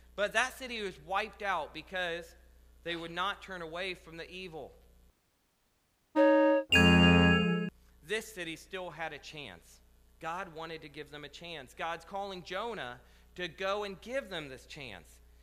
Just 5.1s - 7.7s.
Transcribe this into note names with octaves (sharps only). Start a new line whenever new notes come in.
D#4 C#5
F2 F3 G#3 A4 G#6 D#7 F7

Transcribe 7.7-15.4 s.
This city still had a chance. God wanted to give them a chance. God's calling Jonah to go and give them this chance.